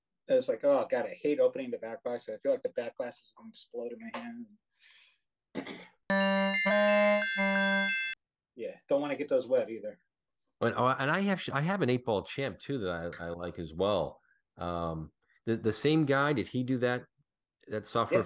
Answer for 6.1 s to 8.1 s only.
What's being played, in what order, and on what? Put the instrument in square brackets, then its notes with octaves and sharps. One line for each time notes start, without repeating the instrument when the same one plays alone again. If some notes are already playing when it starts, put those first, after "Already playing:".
Already playing: [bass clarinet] G3 [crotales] A6
[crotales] F7
C7
C7
[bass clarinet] G3
[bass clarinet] G#3 [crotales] G6
[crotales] E7
C7
G6
[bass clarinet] G3 [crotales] C7
[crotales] G6
G6
E7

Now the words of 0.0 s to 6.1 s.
It's like oh god, I hate opening the back glass. I feel like the back glass is going to explode in my hand.